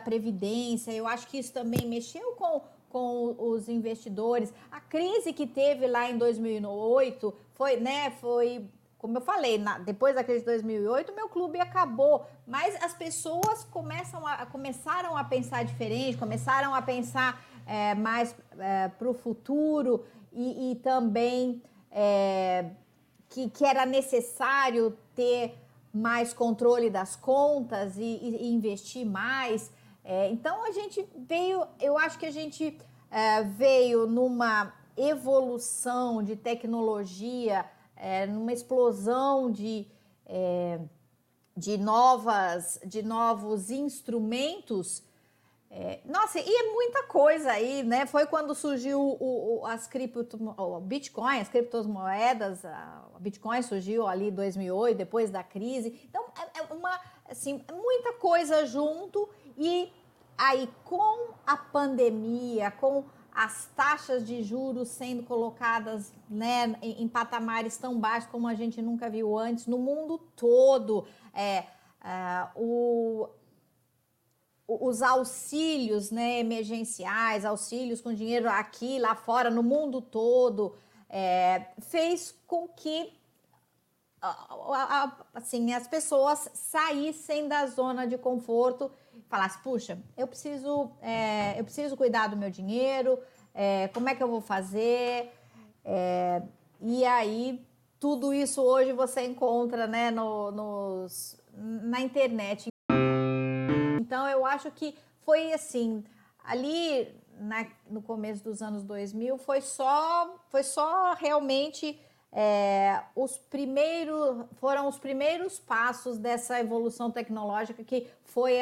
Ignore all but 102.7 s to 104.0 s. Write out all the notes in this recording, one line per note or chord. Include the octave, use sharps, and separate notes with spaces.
C3
D3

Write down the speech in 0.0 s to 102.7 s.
Previdência, eu acho que isso também mexeu com, com os investidores. A crise que teve lá em 2008 foi, né, foi como eu falei, na, depois da crise de 2008, meu clube acabou. Mas as pessoas começam a, começaram a pensar diferente, começaram a pensar é, mais é, para o futuro e, e também é, que, que era necessário ter mais controle das contas e, e investir mais. É, então a gente veio, eu acho que a gente é, veio numa evolução de tecnologia, é, numa explosão de, de, novas, de novos instrumentos é, nossa, e é muita coisa aí, né? Foi quando surgiu o, o, as cripto, o Bitcoin, as criptomoedas, a Bitcoin surgiu ali em 2008, depois da crise. Então, é, é uma, assim, é muita coisa junto e aí com a pandemia, com as taxas de juros sendo colocadas né, em, em patamares tão baixos como a gente nunca viu antes no mundo todo, é, uh, o, os auxílios né, emergenciais, auxílios com dinheiro aqui, lá fora, no mundo todo, é, fez com que assim, as pessoas saíssem da zona de conforto falassem, puxa, eu preciso, é, eu preciso cuidar do meu dinheiro, é, como é que eu vou fazer? É, e aí, tudo isso hoje você encontra né, no, nos, na internet.